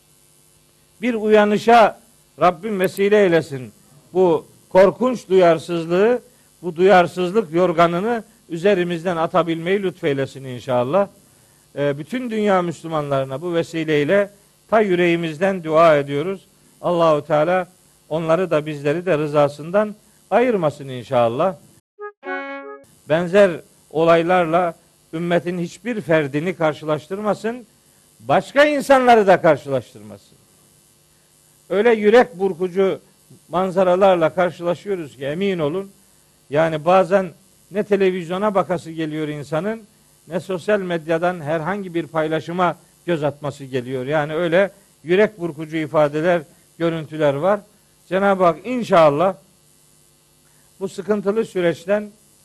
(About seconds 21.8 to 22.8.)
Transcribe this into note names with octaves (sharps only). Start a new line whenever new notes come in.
G#4
C#4 F#4
G#4